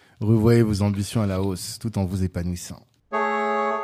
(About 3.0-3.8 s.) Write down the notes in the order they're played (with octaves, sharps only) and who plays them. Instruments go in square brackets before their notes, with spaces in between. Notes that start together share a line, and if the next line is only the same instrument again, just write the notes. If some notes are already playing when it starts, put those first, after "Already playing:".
[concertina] A3 G#4 C#5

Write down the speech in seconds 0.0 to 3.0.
revoyez vos ambitions à la hausse tout en vous épanouissant.